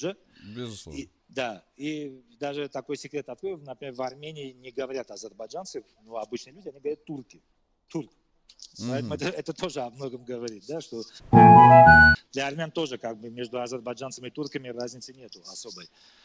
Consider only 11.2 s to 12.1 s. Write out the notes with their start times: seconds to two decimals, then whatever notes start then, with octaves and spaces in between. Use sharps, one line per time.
11.33 A#2 F3 A3 G5 G#5
11.55 B2 B5
11.70 E5
11.86 D#2 F#6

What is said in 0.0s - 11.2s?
же. Безусловно. И, да, и даже такой секрет открою, например, в Армении не говорят азербайджанцы, ну, обычные люди, они говорят турки. Турк. Поэтому это, это тоже о многом говорит, да, что